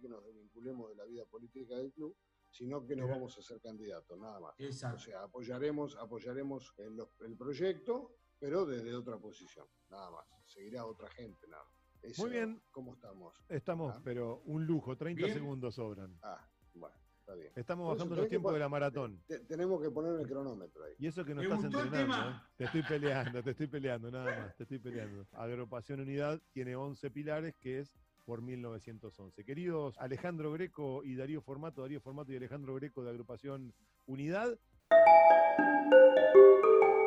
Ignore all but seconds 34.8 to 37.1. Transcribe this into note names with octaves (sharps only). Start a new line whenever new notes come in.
E5
G#5
D5
D4
C5
D#5
G4
A4
G5